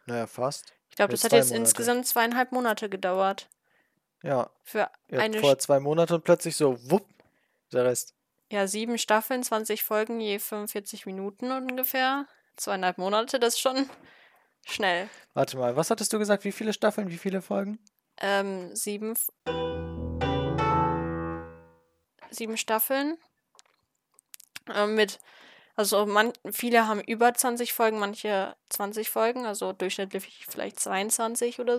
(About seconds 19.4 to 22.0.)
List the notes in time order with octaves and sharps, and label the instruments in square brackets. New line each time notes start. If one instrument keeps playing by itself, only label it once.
[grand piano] E2 [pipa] G4 B4
[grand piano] E2
E1
[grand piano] C#3 [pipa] G4 B4
[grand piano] E2
[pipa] F#4 A4
[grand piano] E2